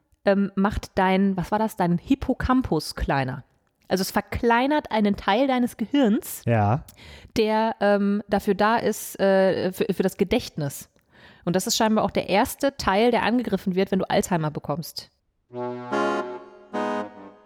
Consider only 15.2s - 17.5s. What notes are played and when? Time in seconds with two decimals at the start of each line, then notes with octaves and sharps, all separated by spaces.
15.51 B2
15.91 G#3 C#4 F4
16.72 A#2 G#3 B3 D#4
16.93 G#2
17.14 G2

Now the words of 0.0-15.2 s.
ähm, macht dein, was war das, dein Hippocampus kleiner. Also es verkleinert einen Teil deines Gehirns, Ja. der ähm, dafür da ist, äh, für, für das Gedächtnis. Und das ist scheinbar auch der erste Teil, der angegriffen wird, wenn du Alzheimer bekommst.